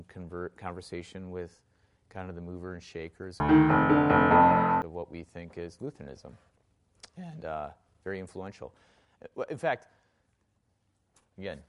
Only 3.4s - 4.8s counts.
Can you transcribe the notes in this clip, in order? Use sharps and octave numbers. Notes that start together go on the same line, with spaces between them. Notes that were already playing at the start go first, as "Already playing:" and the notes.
Already playing: D2
D#3
F1
D3
F1
F2
F1